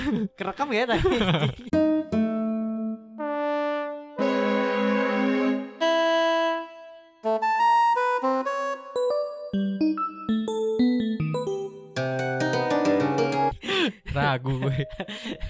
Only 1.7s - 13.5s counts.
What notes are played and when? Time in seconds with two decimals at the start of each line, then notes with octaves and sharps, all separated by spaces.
1.73 D#4
2.12 A3
3.20 D4
4.19 G#3 C4 B4 C#5
5.81 E4
7.24 A3
7.42 A5
7.59 A#5
7.96 B4
8.23 C4
8.46 C#5
8.96 B4
9.10 D5
9.53 G3
9.81 D#4
9.97 E6
10.29 A3
10.48 A4
10.79 B3
11.00 A3
11.20 D#3
11.34 B4
11.47 G4
11.96 C3
12.19 F#5
12.40 D#4
12.53 B3
12.70 D4
12.85 G2
13.00 C#3
13.18 A#3
13.32 G#4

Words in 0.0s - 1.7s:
kerekam ya tadi.